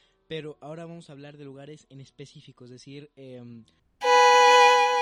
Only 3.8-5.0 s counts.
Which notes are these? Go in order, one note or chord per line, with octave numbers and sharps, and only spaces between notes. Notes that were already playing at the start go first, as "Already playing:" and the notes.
B4 G#5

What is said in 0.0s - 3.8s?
pero ahora vamos a hablar de lugares en específico, es decir, eh,